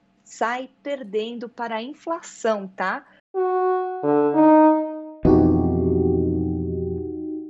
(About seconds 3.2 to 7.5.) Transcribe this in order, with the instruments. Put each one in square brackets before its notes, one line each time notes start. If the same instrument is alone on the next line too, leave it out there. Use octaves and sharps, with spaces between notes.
[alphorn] F#4
D3
D#4
[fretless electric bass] F2 B2 E3 [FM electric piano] D#4 F#4 G4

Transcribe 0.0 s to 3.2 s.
sai perdendo para a inflação, tá?